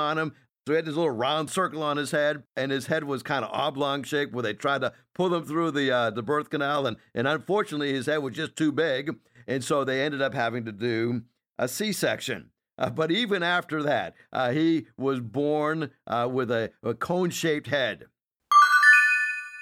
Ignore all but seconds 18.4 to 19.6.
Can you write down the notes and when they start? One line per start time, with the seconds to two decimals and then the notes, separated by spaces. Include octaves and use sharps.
18.51 D6
18.62 F#6
18.72 F#6
18.83 A6
18.93 D#7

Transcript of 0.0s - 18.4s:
on him. So he had this little round circle on his head, and his head was kind of oblong shaped, where they tried to pull him through the uh, the birth canal, and and unfortunately his head was just too big, and so they ended up having to do a C section. Uh, but even after that, uh, he was born uh, with a, a cone shaped head.